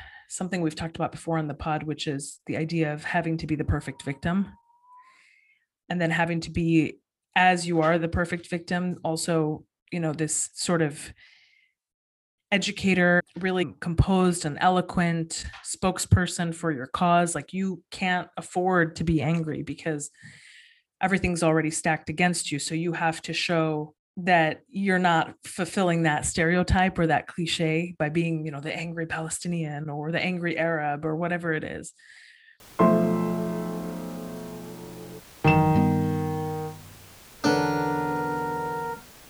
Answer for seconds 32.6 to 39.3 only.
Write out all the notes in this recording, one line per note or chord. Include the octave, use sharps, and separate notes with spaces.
B1 F3 A3 E5 C6
G#1 F#2 D#3 E3 E7
G2 G3 B3
E1 D3 B3 C#4 D4 A4 A#4 C#5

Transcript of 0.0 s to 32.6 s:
something we've talked about before on the pod which is the idea of having to be the perfect victim and then having to be as you are the perfect victim also you know this sort of educator, really hmm. composed and eloquent spokesperson for your cause. Like you can't afford to be angry because everything's already stacked against you. So you have to show that you're not fulfilling that stereotype or that cliche by being, you know, the angry Palestinian or the angry Arab or whatever it is.